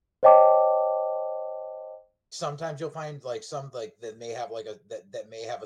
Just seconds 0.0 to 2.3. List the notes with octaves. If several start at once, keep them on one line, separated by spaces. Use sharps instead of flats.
C5 C#5 D#5 G5 A5 D6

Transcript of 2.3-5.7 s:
sometimes you'll find like some like that may have like a that, that may have a